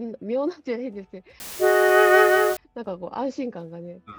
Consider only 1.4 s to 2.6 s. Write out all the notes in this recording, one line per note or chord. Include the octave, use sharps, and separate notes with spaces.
F#4 G#4 D#5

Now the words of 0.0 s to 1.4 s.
妙なって変ですね。